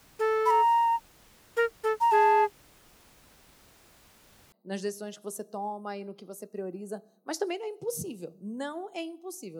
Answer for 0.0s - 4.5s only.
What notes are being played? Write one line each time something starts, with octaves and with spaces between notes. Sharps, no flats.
A4
B5
A#5
A#4
A4
A#5
G#4 A5